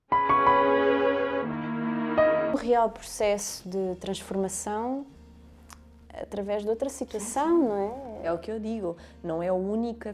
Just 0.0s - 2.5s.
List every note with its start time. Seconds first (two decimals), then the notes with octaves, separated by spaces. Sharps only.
0.12 C#4 G#4 B4 B5
0.29 C#6
0.47 B5
1.49 D#3 A#3 E4
2.18 D#5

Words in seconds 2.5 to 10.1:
real processo de transformação através de outra situação, não é? É o que eu digo, não é a única